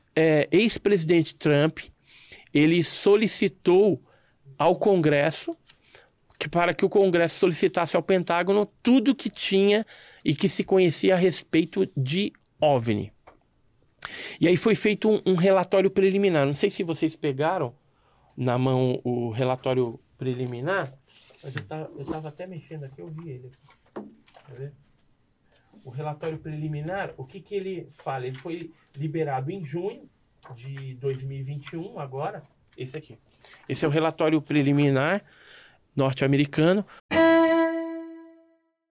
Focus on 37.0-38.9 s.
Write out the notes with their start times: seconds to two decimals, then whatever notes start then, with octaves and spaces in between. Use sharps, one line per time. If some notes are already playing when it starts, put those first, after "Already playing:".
37.11 E4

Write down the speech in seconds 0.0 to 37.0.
é, ex-presidente Trump ele solicitou ao Congresso que para que o Congresso solicitasse ao Pentágono tudo que tinha e que se conhecia a respeito de OVNI. E aí foi feito um, um relatório preliminar. Não sei se vocês pegaram na mão o relatório preliminar, mas eu estava até mexendo aqui, eu vi ele. Quer ver? O relatório preliminar, o que, que ele fala? Ele foi liberado em junho de 2021, agora, esse aqui. Esse é o relatório preliminar norte-americano,